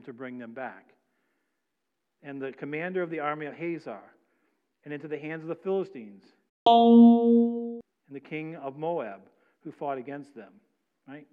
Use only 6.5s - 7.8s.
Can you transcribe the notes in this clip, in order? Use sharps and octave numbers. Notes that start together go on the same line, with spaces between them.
A#3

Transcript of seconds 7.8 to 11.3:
and the king of Moab, who fought against them. Right?